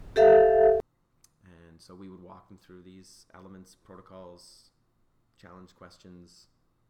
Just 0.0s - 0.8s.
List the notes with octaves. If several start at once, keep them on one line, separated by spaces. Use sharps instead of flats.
G4 A4 E5 F5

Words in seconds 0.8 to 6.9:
And so we would walk them through these elements, protocols, challenge questions,